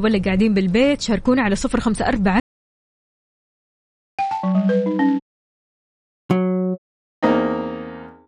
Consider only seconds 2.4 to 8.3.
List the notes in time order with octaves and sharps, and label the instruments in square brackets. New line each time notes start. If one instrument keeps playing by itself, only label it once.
[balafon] G5
A5
F#3
G3
B4
D#4
C#4
[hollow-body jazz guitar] F#3
[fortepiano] E2 A#3 C4 D#4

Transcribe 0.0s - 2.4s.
ولا قاعدين بالبيت؟ شاركونا على صفر خمسة أربعة